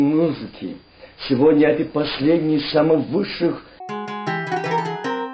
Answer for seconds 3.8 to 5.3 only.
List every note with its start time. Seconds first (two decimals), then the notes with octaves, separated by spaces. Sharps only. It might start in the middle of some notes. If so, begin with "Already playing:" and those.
Already playing: F#4
3.89 G#3
4.08 G#3
4.27 E3 G4
4.47 E3 F#4
4.56 G4
4.64 E3 B4
4.71 A#4
4.78 A4
4.85 F#3 G#4
5.04 C4 A#4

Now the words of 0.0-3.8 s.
музыки, сегодня эти последние самых высших,